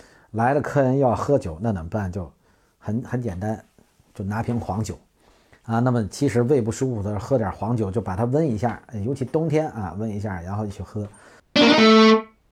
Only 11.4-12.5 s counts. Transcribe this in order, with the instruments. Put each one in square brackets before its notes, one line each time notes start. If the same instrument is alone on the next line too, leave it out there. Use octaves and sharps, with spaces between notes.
[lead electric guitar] D4
A#3
D4
D#4
A3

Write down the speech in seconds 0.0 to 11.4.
来了客人要喝酒，那怎么办？就很很简单，就拿瓶黄酒。啊，那么其实胃不舒服的，喝点黄酒就把它温一下，尤其冬天啊，温一下，然后去喝，